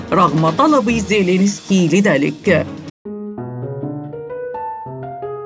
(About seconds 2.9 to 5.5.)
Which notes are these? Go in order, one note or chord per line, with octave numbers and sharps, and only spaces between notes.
G#3
B2
C#3
D3
A#4
B4
A5
C3
F5
G#4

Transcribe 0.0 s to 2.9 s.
رغم طلب زيلينسكي لذلك.